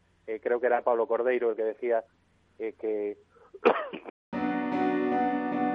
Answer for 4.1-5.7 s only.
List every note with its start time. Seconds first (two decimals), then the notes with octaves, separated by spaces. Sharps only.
4.33 F#3 B3 D4 F#4
4.72 F#3 B3 D4 F#4
5.12 F#3 B3 D4 F#4
5.51 F#3 B3 D4 F#4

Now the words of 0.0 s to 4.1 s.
creo que era Pablo Cordeiro el que decía que,